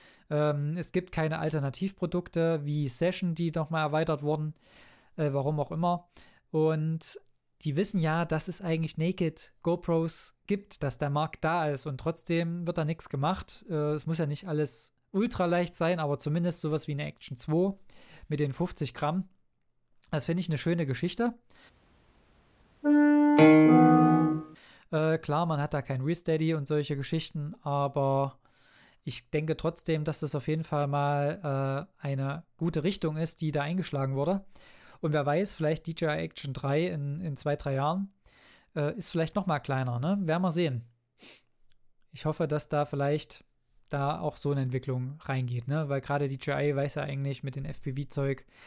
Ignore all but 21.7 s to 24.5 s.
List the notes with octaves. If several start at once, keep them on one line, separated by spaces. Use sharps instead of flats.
D4
D#3
D2 E3 B3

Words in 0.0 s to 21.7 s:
Ähm, es gibt keine Alternativprodukte wie Session, die nochmal erweitert wurden, äh, warum auch immer. Und die wissen ja, dass es eigentlich Naked GoPros gibt, dass der Markt da ist und trotzdem wird da nichts gemacht. Äh, es muss ja nicht alles ultra leicht sein, aber zumindest sowas wie eine Action 2 mit den 50 Gramm. Das finde ich eine schöne Geschichte.